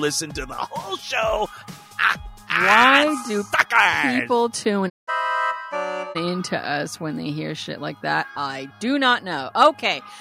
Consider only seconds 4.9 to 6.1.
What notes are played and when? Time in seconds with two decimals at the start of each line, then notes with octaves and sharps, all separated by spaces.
5.08 C5 D#5 E5 B5
5.72 F#3 D4 D5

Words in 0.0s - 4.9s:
listened to the whole show. Why ah, do suckers. People tune